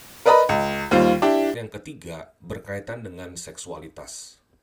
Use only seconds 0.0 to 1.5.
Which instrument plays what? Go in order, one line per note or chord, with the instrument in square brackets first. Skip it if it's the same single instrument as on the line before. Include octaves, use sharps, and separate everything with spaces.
[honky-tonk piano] A#4 B4 D5 D#5 A#5 B5
C#2
D#2 G3 F4 C5
D4 E4 G4